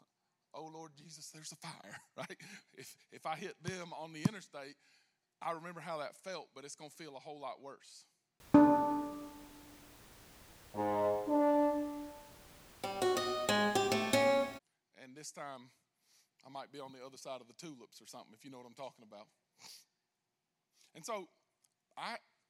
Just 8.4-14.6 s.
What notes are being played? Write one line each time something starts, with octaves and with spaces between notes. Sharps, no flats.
D4
G#2
D4
G3
F#4
D#5
G#3
G4
A3
C#4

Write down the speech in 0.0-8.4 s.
oh Lord Jesus, there's a fire, right? If, if I hit them on the interstate, I remember how that felt, but it's going to feel a whole lot worse.